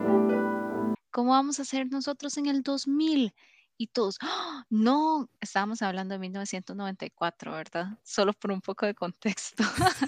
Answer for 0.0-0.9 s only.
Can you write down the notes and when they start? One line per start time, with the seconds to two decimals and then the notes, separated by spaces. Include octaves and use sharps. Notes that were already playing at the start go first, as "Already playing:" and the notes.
Already playing: A2 G3 B3 D4 E4 A4
0.08 G4
0.29 B4
0.70 A2 G3 B3 E4 A4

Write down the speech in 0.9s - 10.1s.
cómo vamos a hacer nosotros en el 2000? Y todos, ¡Ah! no, estábamos hablando de 1994, ¿verdad? Solo por un poco de contexto.